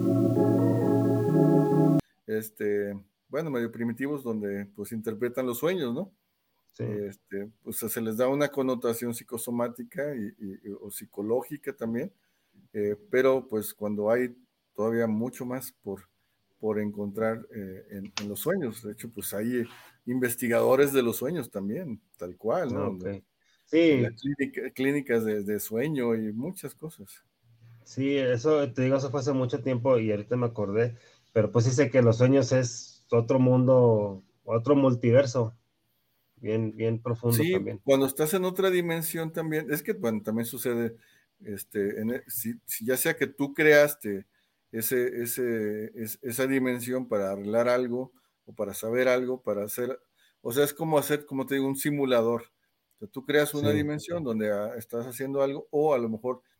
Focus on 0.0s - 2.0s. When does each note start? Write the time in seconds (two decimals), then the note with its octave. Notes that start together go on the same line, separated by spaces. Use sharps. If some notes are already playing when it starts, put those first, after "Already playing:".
Already playing: A#2 F#3 C#4 E4
0.36 A#2 F#3 C#4 E4 G#4
0.58 A#4
0.75 A#4
0.81 A#2 F#3 C#4 E4 G#4
1.04 G#4
1.27 D#3 F#3 C#4 E4
1.71 D#3 F#3 C#4 E4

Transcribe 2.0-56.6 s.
este, bueno, medio primitivos donde pues interpretan los sueños, ¿no? Sí. Este, pues se les da una connotación psicosomática y, o psicológica también, eh, pero pues cuando hay todavía mucho más por, por encontrar eh, en, los sueños. De hecho, pues hay investigadores de los sueños también, tal cual, ¿no? Sí. clínicas de, sueño y muchas cosas. Sí, eso te digo, eso fue hace mucho tiempo y ahorita me acordé, pero pues sí sé que los sueños es otro mundo, otro multiverso, bien, bien profundo sí, también. Cuando estás en otra dimensión también, es que bueno, también sucede este, e, si, ya sea que tú creaste ese, ese, esa dimensión para arreglar algo o para saber algo, para hacer, o sea, es como hacer, como te digo, un simulador. O tú creas una dimensión donde ah, estás haciendo algo o a lo mejor